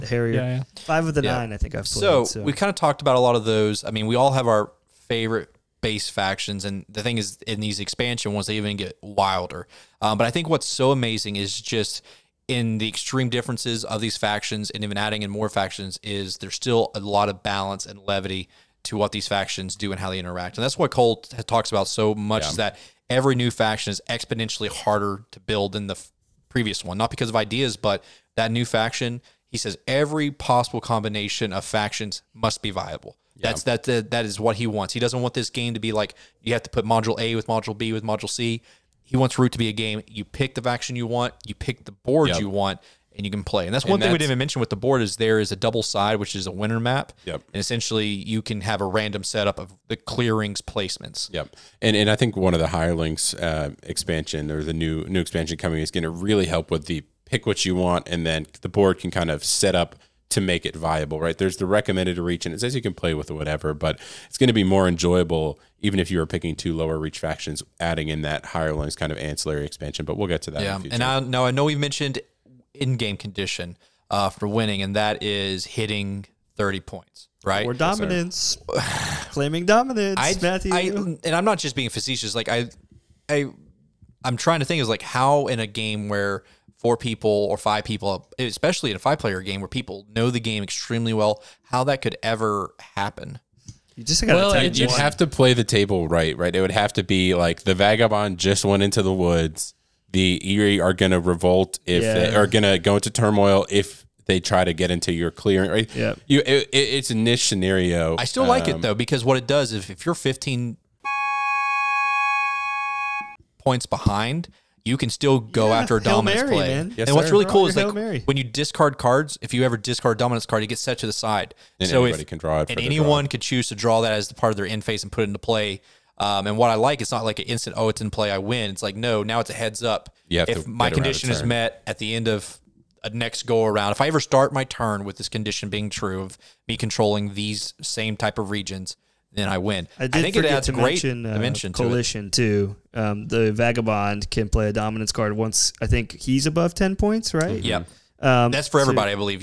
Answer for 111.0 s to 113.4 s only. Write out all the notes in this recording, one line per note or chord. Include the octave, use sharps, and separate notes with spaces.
G#5 C#6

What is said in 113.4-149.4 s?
points behind, you can still go Yeah, after a dominance Mary, play. man. Yes, and what's sir. really Throw cool is your like Mary. when you discard cards, if you ever discard dominance card, it gets set to the side. And so anybody if, can draw it for and the anyone could choose to draw that as the part of their end phase and put it into play. Um, and what I like, it's not like an instant, oh, it's in play, I win. It's like, no, now it's a heads up. You have if to my get around a condition is met at the end of a next go around, if I ever start my turn with this condition being true of me controlling these same type of regions, then I win. I did think it adds to great mention uh, dimension to it. coalition too. Um, the vagabond can play a dominance card once. I think he's above ten points, right? Yeah. Um, That's for so- everybody, I believe.